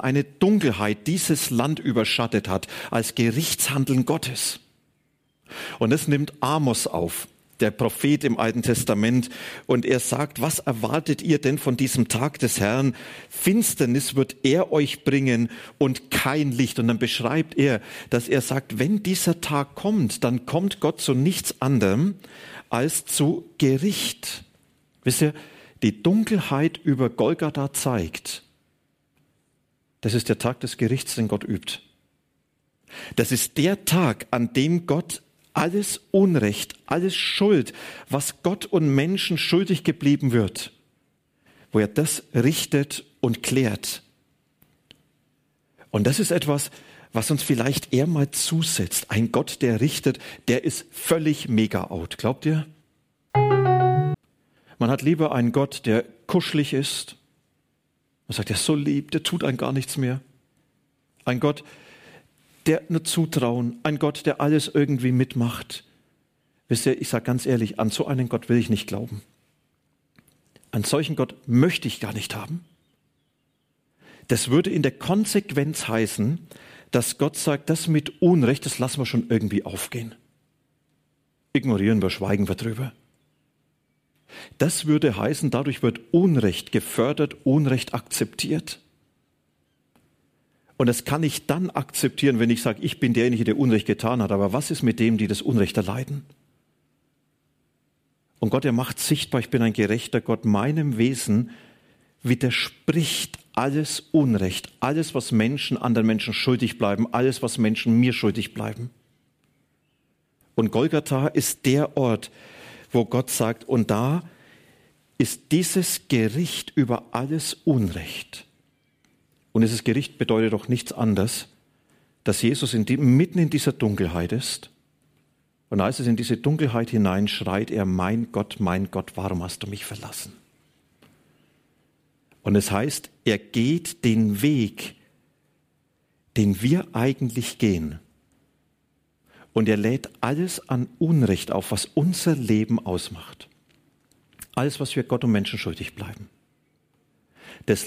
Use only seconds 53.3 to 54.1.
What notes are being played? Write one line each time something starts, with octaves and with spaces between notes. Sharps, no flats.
C3 G#4
G4
F#4
F#4
D3